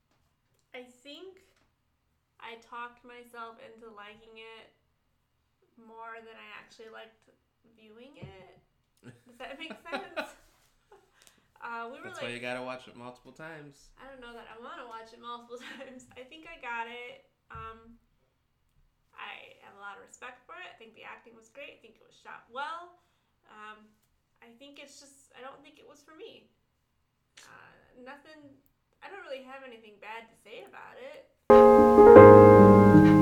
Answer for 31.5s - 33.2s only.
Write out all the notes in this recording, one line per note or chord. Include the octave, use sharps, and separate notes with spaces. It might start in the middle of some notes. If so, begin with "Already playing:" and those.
Already playing: A#3 G#4 C5
A#3
G#4
A#4
G#2 G#4 C5
G3
D#3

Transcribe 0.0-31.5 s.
I think I talked myself into liking it more than I actually liked viewing it. Does that make sense? Uh, we were That's like, why you gotta watch it multiple times. I don't know that I want to watch it multiple times. I think I got it. Um, I have a lot of respect for it. I think the acting was great. I think it was shot well. Um, I think it's just, I don't think it was for me. Uh, nothing, I don't really have anything bad to say about it.